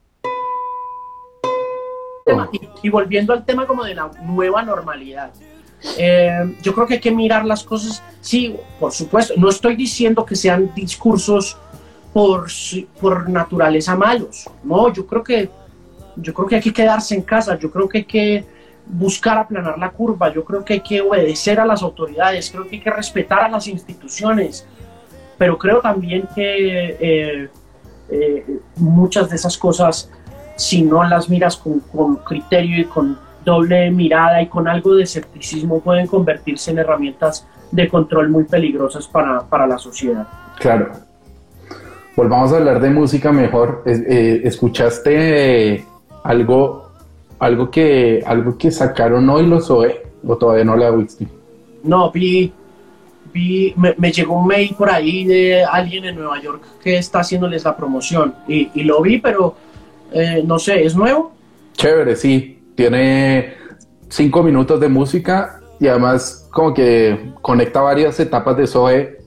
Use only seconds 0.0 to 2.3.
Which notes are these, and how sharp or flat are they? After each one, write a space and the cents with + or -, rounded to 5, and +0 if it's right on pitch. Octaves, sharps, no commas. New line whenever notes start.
B4 +15
B4 +40